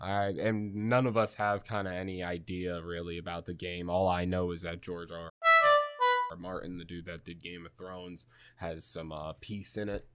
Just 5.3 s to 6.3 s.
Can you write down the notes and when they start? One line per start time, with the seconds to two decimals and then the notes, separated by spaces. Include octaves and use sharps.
5.44 E5
5.63 D5
6.01 B4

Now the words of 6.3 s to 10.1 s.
R. Martin, the dude that did Game of Thrones, has some uh, piece in it.